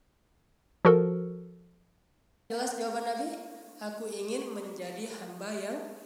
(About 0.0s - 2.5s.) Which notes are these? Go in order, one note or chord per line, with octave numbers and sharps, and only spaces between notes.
F3 F#4 A4 A#4